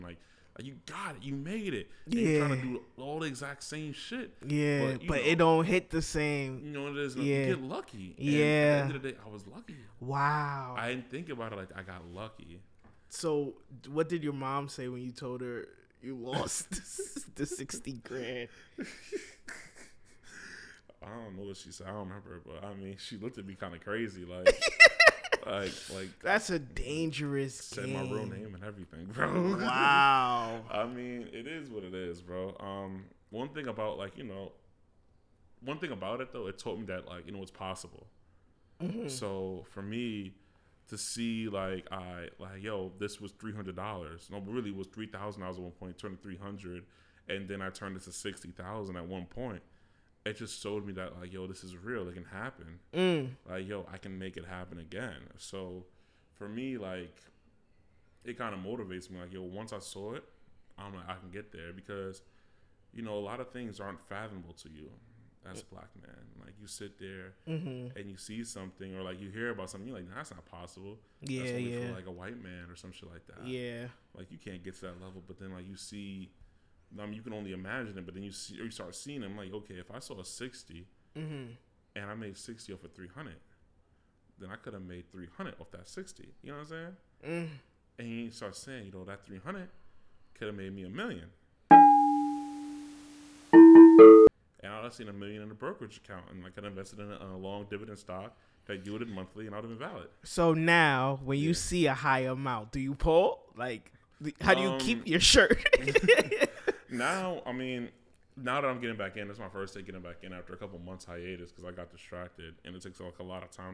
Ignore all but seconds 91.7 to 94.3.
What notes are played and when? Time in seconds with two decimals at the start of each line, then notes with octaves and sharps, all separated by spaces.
91.71 D4
93.53 E4
93.75 E4
93.99 A4